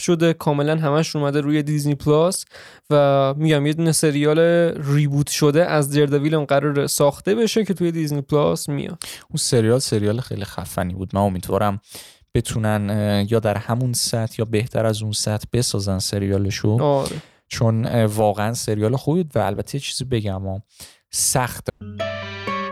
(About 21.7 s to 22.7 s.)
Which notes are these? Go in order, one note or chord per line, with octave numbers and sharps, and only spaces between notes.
G2 G#3
B1 D5 E5
G4 B5
G3 C#5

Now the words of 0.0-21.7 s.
شده. کاملا همش اومده روی دیزنی پلاس و میگم یه دونه سریال reboot شده از دیردویل هم قرار ساخته بشه که توی دیزنی پلاس میاد. اون سریال سریال خیلی خفنی بود. من امیدوارم بتونن یا در همون سطح یا بهتر از اون سطح بسازن سریالشو. آره. چون واقعا سریال خوبی بود و البته چیزی بگم ها. سخت